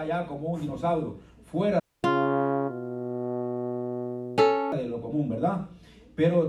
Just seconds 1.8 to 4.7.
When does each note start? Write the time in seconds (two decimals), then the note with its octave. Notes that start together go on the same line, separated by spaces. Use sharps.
2.04 C#3 F4
2.70 B2
4.38 C#4 A4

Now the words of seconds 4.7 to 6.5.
de lo común, ¿verdad? Pero